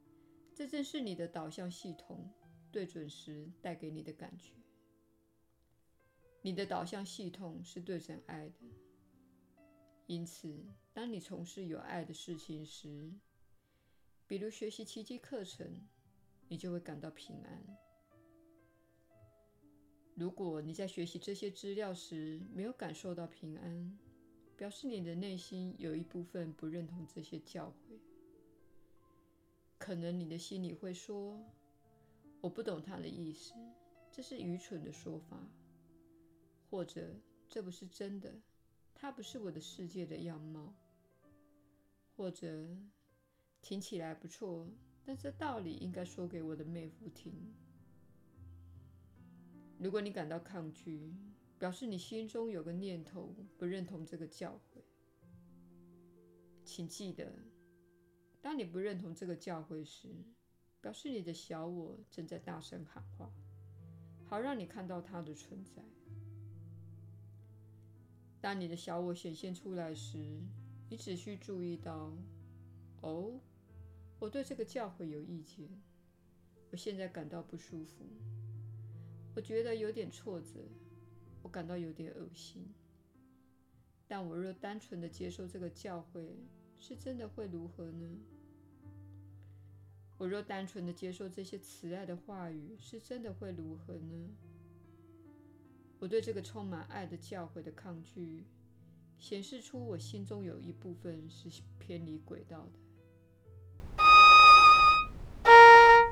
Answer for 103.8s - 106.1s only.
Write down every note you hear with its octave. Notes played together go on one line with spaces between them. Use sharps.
D#6
A#4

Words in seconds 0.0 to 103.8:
这正是你的导向系统对准时带给你的感觉。你的导向系统是对准爱的，因此，当你从事有爱的事情时，比如学习奇迹课程，你就会感到平安。如果你在学习这些资料时没有感受到平安，表示你的内心有一部分不认同这些教诲。可能你的心里会说：“我不懂他的意思，这是愚蠢的说法。”或者“这不是真的，它不是我的世界的样貌。”或者“听起来不错。”但这道理应该说给我的妹夫听。如果你感到抗拒，表示你心中有个念头不认同这个教诲。请记得，当你不认同这个教诲时，表示你的小我正在大声喊话，好让你看到它的存在。当你的小我显现出来时，你只需注意到：哦。我对这个教诲有意见，我现在感到不舒服，我觉得有点挫折，我感到有点恶心。但我若单纯的接受这个教诲，是真的会如何呢？我若单纯的接受这些慈爱的话语，是真的会如何呢？我对这个充满爱的教诲的抗拒，显示出我心中有一部分是偏离轨道的。